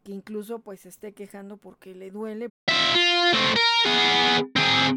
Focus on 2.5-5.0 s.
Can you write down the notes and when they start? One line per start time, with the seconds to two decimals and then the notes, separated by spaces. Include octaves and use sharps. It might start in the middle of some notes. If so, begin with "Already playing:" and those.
2.68 F4 E5
2.95 F4
3.33 A3 C4
3.56 A#4
3.85 B3 G#4
4.56 C4 G#4